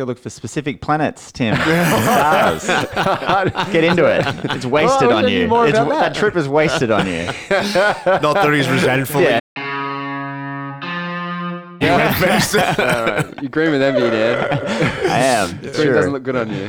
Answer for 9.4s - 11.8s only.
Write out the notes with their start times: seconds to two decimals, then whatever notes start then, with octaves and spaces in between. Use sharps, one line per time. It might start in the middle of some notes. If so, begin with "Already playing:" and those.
9.57 C#3
10.83 F3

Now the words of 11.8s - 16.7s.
that you went first. All right, you green with envy, Dad. I am. Green Sure. doesn't look good on you.